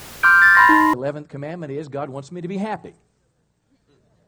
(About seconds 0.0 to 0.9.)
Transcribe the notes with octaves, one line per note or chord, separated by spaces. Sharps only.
C6 D6 F6 G6 D7
A6
B5 C6 A#6
D#4